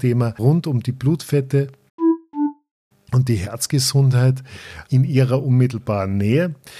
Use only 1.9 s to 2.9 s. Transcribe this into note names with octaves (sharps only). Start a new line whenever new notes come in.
E4
D4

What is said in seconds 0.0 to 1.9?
Thema rund um die Blutfette